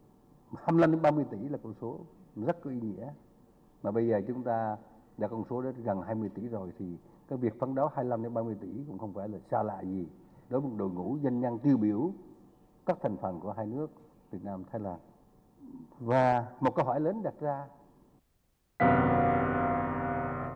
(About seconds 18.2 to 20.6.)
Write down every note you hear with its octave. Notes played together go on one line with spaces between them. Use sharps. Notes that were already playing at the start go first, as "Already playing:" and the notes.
G#1 F#2 C3 B3 F5 B6